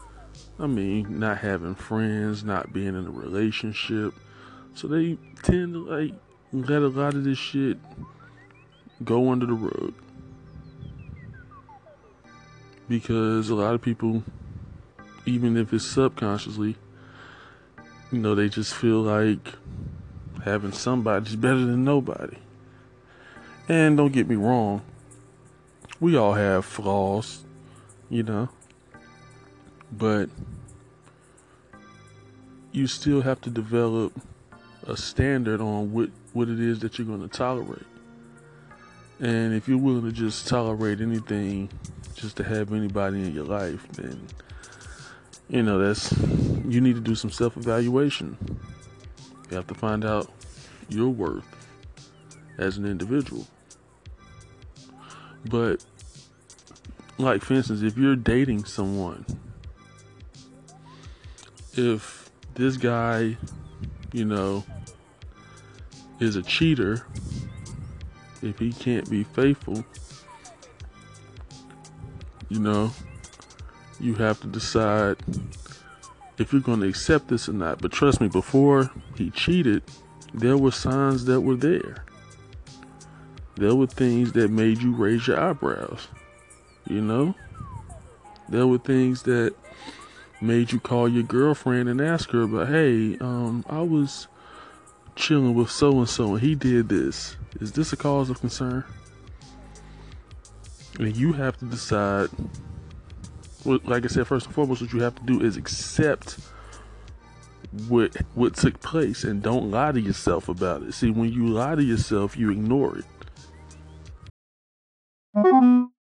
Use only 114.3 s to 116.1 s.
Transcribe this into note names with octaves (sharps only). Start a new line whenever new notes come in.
G#3
F#4
C4
B3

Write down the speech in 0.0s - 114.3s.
I mean, not having friends, not being in a relationship. So they tend to like let a lot of this shit go under the rug. Because a lot of people, even if it's subconsciously, you know, they just feel like having somebody's better than nobody. And don't get me wrong, we all have flaws, you know. But you still have to develop a standard on what, what it is that you're going to tolerate. And if you're willing to just tolerate anything just to have anybody in your life, then you know that's you need to do some self-evaluation. You have to find out your worth as an individual. But, like, for instance, if you're dating someone, if this guy, you know, is a cheater, if he can't be faithful, you know, you have to decide if you're going to accept this or not. But trust me, before he cheated, there were signs that were there there were things that made you raise your eyebrows. You know? There were things that made you call your girlfriend and ask her about, hey, um, I was chilling with so and so and he did this. Is this a cause of concern? And you have to decide, like I said, first and foremost, what you have to do is accept what what took place and don't lie to yourself about it. See, when you lie to yourself, you ignore it.